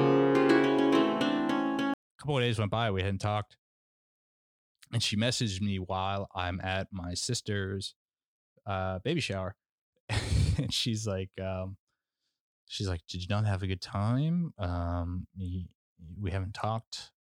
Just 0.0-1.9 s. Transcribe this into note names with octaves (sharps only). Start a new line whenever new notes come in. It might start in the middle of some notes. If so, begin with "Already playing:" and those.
Already playing: C#3 F3 A#3 F#4
F4 G4
E4 F#4
C#4
C#4
E3 A3 C4
C4 D4
C#4
C#4